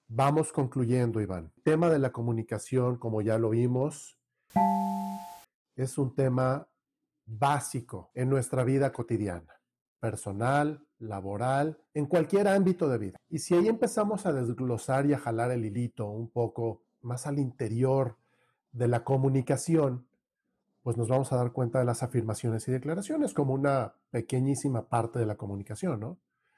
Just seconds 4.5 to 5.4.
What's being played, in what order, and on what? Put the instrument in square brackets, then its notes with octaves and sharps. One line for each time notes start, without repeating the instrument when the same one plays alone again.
[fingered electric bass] G3 [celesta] F5 G#5 A5